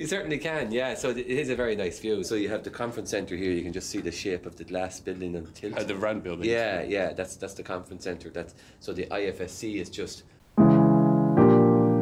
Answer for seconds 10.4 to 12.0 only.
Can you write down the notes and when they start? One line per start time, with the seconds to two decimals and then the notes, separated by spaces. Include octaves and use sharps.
10.57 C#3 E3 G#3
11.37 A#2 F3 A#3 D4 G4